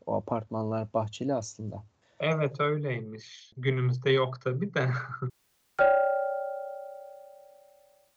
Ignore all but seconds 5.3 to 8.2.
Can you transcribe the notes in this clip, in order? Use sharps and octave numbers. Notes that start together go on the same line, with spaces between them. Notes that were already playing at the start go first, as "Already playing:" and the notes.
C#5 D5 G5 F6